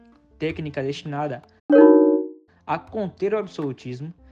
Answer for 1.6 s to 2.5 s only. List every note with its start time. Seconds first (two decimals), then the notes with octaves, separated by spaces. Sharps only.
1.70 D4
1.72 C#5
1.75 A#4
1.78 D#4
1.81 F#4